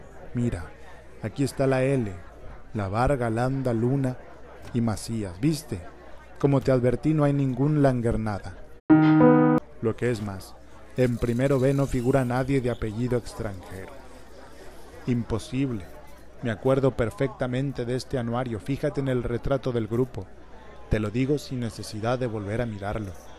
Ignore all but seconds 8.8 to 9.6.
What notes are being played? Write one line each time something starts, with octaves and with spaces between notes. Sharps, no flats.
D#3
B3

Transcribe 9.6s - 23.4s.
Lo que es más, en primero B no figura nadie de apellido extranjero. Imposible. Me acuerdo perfectamente de este anuario. Fíjate en el retrato del grupo. Te lo digo sin necesidad de volver a mirarlo.